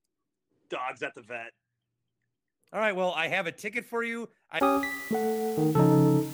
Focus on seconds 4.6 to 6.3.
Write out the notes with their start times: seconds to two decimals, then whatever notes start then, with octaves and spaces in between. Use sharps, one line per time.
4.61 C#4 G4 D#6
4.83 B6
5.11 A3 A4 F#5
5.57 D#3
5.75 C#3 F3 C#4 D#4 A4